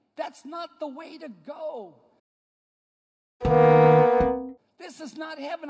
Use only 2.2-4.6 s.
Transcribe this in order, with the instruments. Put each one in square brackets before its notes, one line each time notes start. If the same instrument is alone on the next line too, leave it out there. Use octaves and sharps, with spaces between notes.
[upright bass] D#3 [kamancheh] A#3 B3
[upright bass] C4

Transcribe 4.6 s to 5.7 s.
This is not heaven.